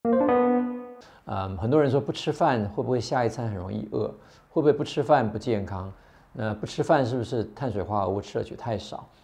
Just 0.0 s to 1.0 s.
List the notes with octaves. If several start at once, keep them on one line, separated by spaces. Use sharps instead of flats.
A#3
C5
D4
B3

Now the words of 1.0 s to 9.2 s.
嗯，很多人说不吃饭会不会下一餐很容易饿？会不会不吃饭不健康？那不吃饭是不是碳水化合物摄取太少？